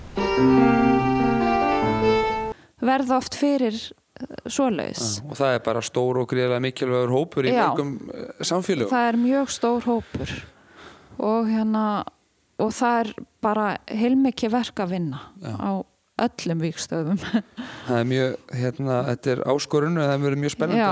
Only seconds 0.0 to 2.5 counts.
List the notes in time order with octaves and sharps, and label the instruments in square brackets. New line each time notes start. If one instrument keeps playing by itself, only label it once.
[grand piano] G3 [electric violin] A#4
[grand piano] C3
[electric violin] G4
[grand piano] A#3
C3
C3
A#3
[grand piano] F4 [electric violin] G4
[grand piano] D4
[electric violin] A4
[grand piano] A2
[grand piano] A3 [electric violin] A4
[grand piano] A3